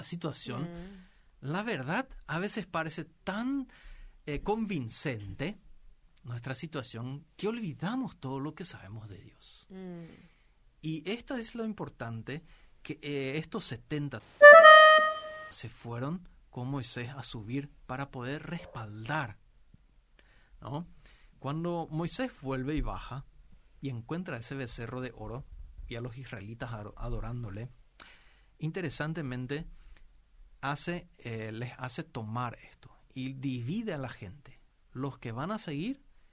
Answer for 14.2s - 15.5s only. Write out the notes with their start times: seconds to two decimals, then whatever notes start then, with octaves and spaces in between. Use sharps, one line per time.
14.43 D5
14.53 E5
14.63 D#5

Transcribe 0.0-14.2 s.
situación, mm. la verdad a veces parece tan eh, convincente, nuestra situación, que olvidamos todo lo que sabemos de Dios. Y esto es lo importante, que eh, estos 70